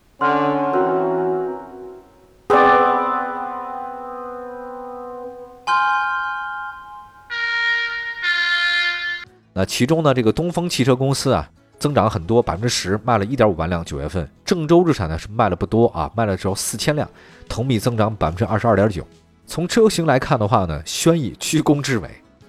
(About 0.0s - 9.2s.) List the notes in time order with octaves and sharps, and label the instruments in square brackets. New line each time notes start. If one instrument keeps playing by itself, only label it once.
[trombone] D3 [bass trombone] C#4 [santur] F#5 [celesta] C6 F6
[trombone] E3 [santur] C4 F#4 A#4
[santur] B3 C4 [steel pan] G#4 D5
[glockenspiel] G#5 C6 F6 G6 G7
[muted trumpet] A#4
F4